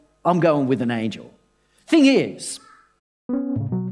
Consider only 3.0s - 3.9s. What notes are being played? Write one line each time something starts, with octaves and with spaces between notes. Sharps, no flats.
B3 C#4
A2 C#3
B2 F#3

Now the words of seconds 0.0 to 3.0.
I'm going with an angel. Thing is,